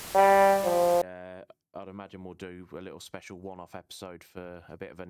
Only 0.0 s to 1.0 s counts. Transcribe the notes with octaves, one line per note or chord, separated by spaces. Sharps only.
G3
F3